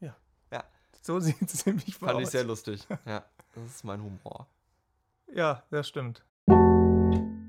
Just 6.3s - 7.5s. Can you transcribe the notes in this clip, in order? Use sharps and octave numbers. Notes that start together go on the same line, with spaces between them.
F1 F#4 A5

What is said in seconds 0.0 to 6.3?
Ja. Ja, So sieht es nämlich fand ich aus. sehr lustig. Ja, das ist mein Humor. Ja, das stimmt.